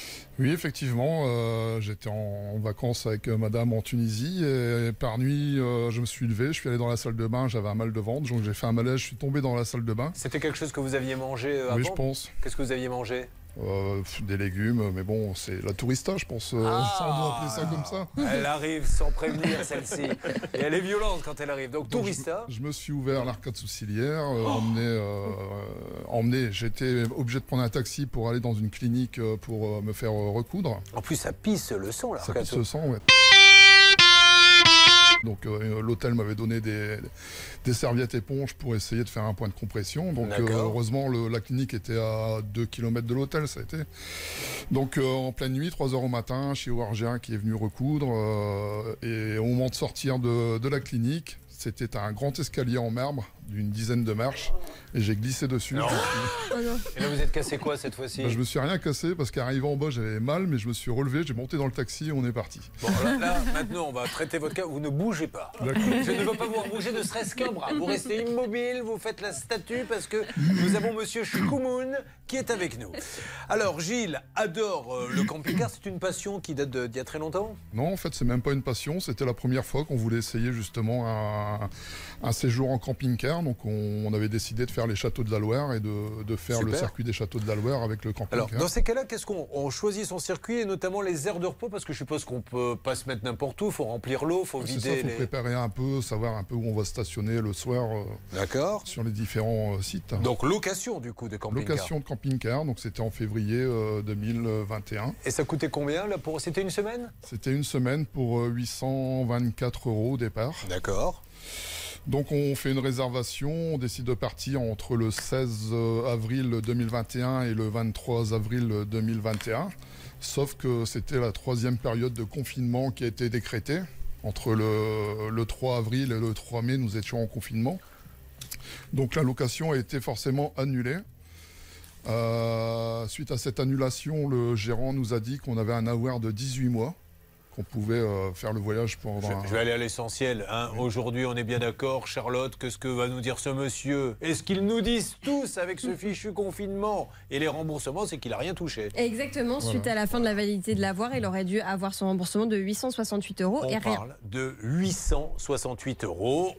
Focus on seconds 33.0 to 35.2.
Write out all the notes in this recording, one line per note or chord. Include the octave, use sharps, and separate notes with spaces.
C5
G4
F4
E4
F4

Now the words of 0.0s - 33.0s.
Oui, effectivement, euh, j'étais en, vacances avec euh, madame en Tunisie et par nuit, euh, je me suis levé, je suis allé dans la salle de bain, j'avais un mal de ventre, donc j'ai fait un malaise, je suis tombé dans la salle de bain. C'était quelque chose que vous aviez mangé avant Oui, je pense. Qu'est-ce que vous aviez mangé? Euh, des légumes, mais bon, c'est la tourista, je pense. euh, Ah. ça, on doit appeler ça comme ça. Elle arrive sans prévenir, celle-ci. Et elle est violente quand elle arrive. Donc, Donc, tourista. Je me suis ouvert l'arcade sourcilière, euh, emmené, euh, emmené. J'étais obligé de prendre un taxi pour aller dans une clinique pour me faire recoudre. En plus, ça pisse le sang, Ça l'arcade pisse le sang, ouais.